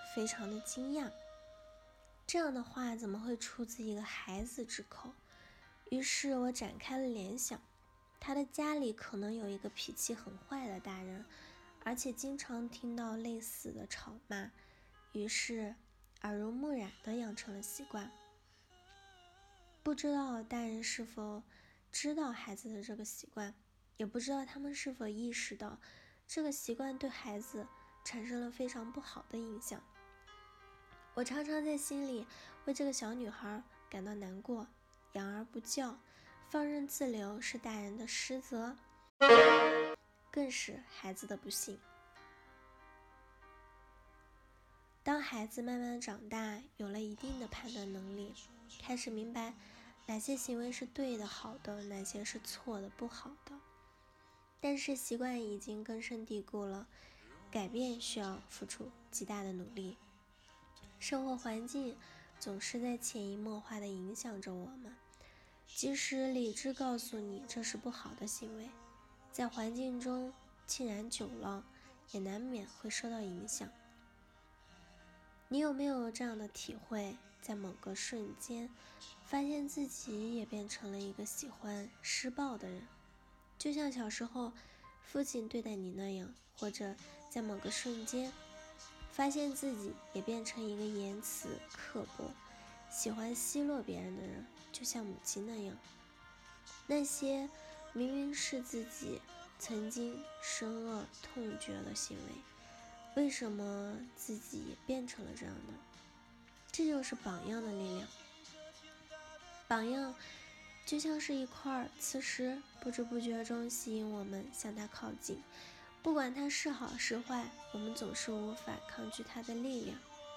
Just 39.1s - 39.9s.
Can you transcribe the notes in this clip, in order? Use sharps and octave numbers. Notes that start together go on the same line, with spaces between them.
C#4
A#3
D#3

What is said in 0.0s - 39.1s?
非常的惊讶。这样的话怎么会出自一个孩子之口？于是我展开了联想，他的家里可能有一个脾气很坏的大人，而且经常听到类似的吵骂，于是耳濡目染的养成了习惯。不知道大人是否知道孩子的这个习惯，也不知道他们是否意识到这个习惯对孩子产生了非常不好的影响。我常常在心里为这个小女孩感到难过。养而不教，放任自流是大人的失责，